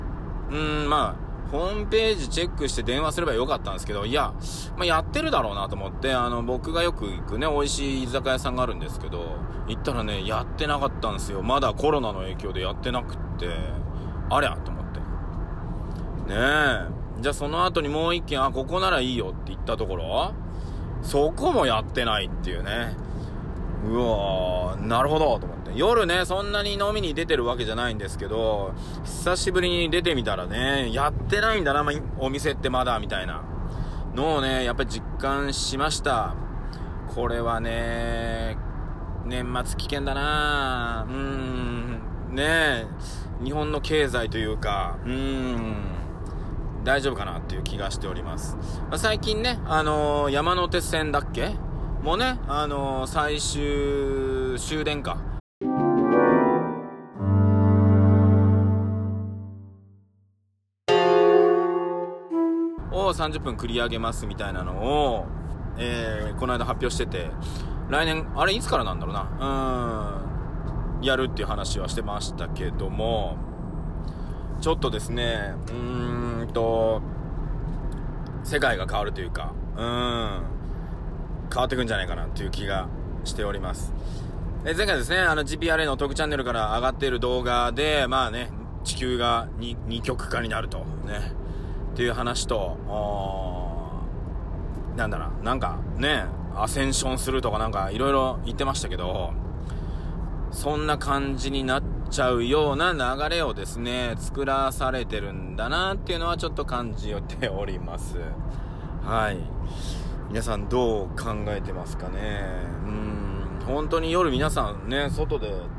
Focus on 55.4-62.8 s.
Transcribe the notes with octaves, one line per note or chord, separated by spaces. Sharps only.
C4 D#4 G4
D3 A#3 F4
C#4 G4
D#4 F#4 A#4 B4 D5
E3 B3 C4 E4
G2 A3
F3 F#4 G#4 F5
E4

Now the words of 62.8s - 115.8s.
を30分繰り上げますみたいなのを、えー、この間発表してて、来年、あれいつからなんだろうな、うん、やるっていう話はしてましたけども、ちょっとですね、うーんと、世界が変わるというか、うん、変わってくんじゃないかなっていう気がしております。え前回ですね、あの GPRA のトークチャンネルから上がっている動画で、まあね、地球が 2, 2極化になると、ね、っていう話と、なんだろう、なんかね、アセンションするとかなんかいろいろ言ってましたけど、そんな感じになっちゃうような流れをですね、作らされてるんだなっていうのはちょっと感じております。はい。皆さんどう考えてますかね。うん、本当に夜皆さんね、外で